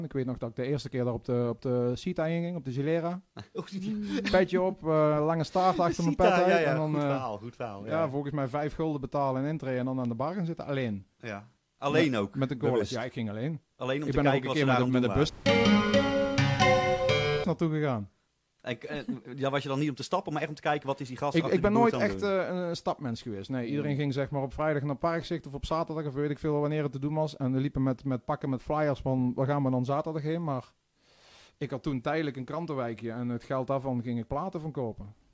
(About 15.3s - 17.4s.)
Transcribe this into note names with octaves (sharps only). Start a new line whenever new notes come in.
A#3 C#4
G#3
C#4
C#3
F#4 C5
D3